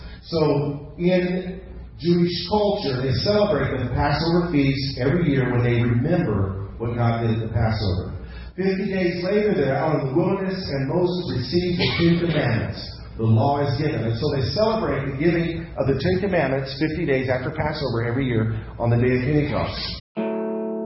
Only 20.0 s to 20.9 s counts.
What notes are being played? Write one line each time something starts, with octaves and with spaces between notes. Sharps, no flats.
A2 F#3 A3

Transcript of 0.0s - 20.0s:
So in Jewish culture, they celebrate the Passover feast every year when they remember what God did at the Passover. Fifty days later, they're out in the wilderness, and Moses receives the Ten Commandments. The law is given. And so they celebrate the giving of the Ten Commandments 50 days after Passover every year on the day of Pentecost.